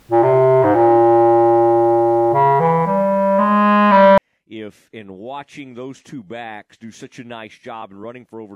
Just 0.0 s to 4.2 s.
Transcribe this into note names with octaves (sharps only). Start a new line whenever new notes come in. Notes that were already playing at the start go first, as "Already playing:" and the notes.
A#2
C3
G#2
A#2
C#3
E3
G3
G#3
G3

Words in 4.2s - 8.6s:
if in watching those two backs do such a nice job in running for over